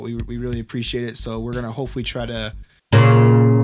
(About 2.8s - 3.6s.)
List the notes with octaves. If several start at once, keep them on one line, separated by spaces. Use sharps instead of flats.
A#2 C#3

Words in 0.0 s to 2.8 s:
We, we really appreciate it. So we're gonna hopefully try to